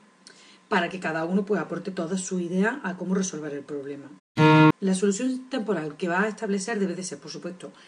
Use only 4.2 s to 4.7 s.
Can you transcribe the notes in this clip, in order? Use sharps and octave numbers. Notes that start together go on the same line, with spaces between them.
D#3